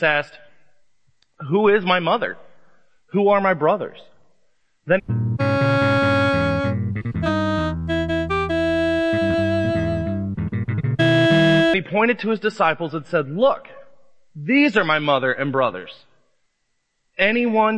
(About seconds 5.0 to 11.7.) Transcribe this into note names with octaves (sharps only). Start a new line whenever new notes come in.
G2 A#2
G#2 B2 C#4
A#2 C#3
G#2 B2
G2 A#2
E2 G#2
G2 A#2
G#2
A#2
E2 G#2
E4
G2 D#4
E2
E4
E4
G4
E4
G#2
G2
E2
G2
A#2
E2 G#2
G2
E2 G#2
G2 A#2
G#2 B2
D#3
A#2 C#3
B2 D#3 E4
D#3 G3